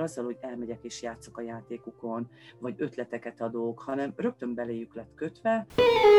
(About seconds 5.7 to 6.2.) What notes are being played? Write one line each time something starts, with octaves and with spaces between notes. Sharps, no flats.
B4
A#4
A4
G#4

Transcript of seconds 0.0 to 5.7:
azzal, hogy elmegyek és játszok a játékukon, vagy ötleteket adok, hanem rögtön beléjük lett kötve,